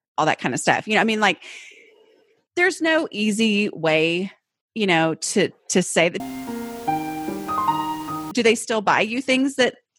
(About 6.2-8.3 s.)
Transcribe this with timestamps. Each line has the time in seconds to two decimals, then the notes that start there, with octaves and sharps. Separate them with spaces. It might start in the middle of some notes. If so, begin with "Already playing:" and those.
Already playing: C3 F5
6.47 A#3
6.87 D#3 G5
7.28 G3
7.48 D#6
7.58 C6
7.68 D#3 A#5
8.08 D#3 D#6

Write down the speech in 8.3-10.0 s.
Do they still buy you things that